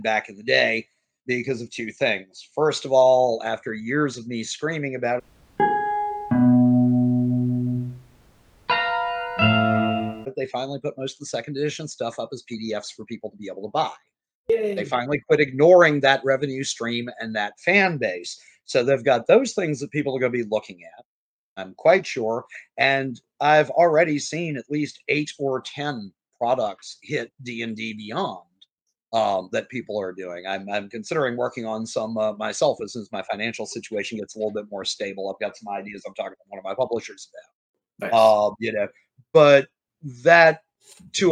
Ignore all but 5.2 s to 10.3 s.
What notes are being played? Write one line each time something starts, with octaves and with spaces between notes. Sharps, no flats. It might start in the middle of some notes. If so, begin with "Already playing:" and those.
G#4
B2
B4 F5 A#5
A2 E5 F5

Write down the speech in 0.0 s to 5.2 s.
back in the day because of two things. First of all, after years of me screaming about